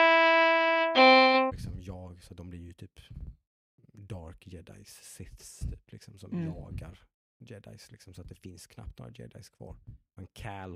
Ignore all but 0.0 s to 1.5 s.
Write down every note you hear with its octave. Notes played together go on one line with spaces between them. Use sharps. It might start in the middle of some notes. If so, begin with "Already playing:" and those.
Already playing: E4
C4